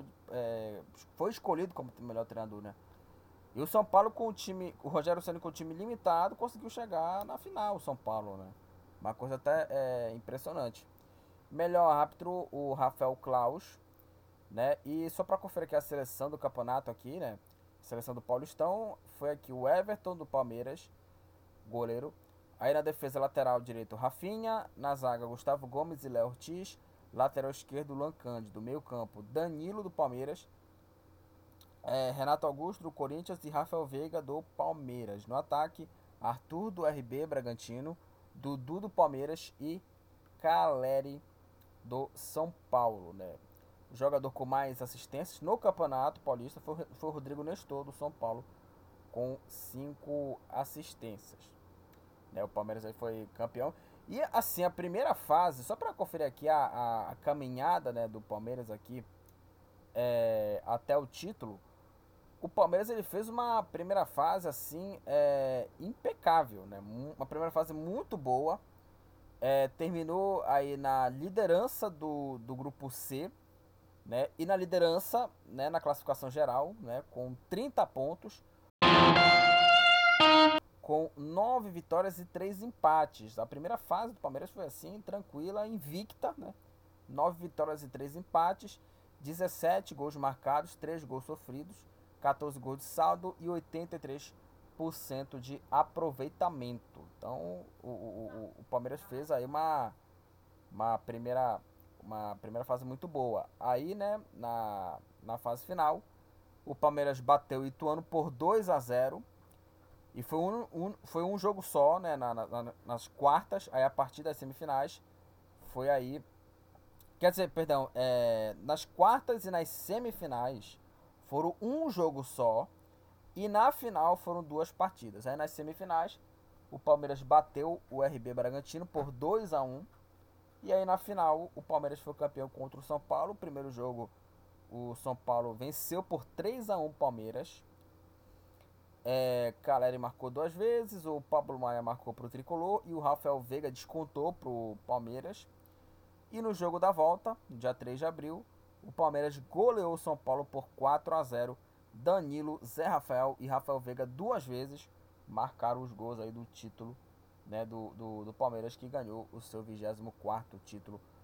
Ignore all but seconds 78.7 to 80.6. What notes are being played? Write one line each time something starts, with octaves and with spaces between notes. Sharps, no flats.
E2 F3
F5
D#4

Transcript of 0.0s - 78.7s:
é, foi escolhido como melhor treinador, né? E o São Paulo com o time. O Rogério Senni com o time limitado conseguiu chegar na final, o São Paulo, né? Uma coisa até é, impressionante. Melhor árbitro, o Rafael Klaus, né? E só para conferir aqui a seleção do campeonato aqui, né? Seleção do Paulistão foi aqui o Everton do Palmeiras, goleiro. Aí na defesa lateral direito, Rafinha. Na zaga, Gustavo Gomes e Léo Ortiz. Lateral esquerdo, Luan Cândido. Meio campo, Danilo do Palmeiras. É, Renato Augusto do Corinthians e Rafael Veiga do Palmeiras. No ataque, Arthur do RB Bragantino. Dudu do Palmeiras e Caleri do São Paulo, né? O jogador com mais assistências no Campeonato Paulista foi, foi o Rodrigo Nestor, do São Paulo, com cinco assistências. Né, o Palmeiras aí foi campeão. E assim, a primeira fase, só para conferir aqui a, a, a, caminhada né, do Palmeiras aqui é, até o título, o Palmeiras ele fez uma primeira fase assim é, impecável, né? Uma primeira fase muito boa. É, terminou aí na liderança do, do grupo C, né? E na liderança, né, na classificação geral, né, com 30 pontos